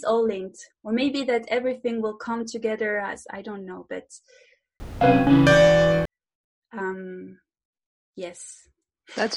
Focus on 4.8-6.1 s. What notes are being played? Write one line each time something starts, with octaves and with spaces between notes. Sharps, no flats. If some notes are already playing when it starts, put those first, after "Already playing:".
C3 F#3 C#4 B4 F5
C#3 E3 C#4
E2 E3 F#4 D5 G6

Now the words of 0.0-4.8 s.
all linked. Or maybe that everything will come together as I don't know. But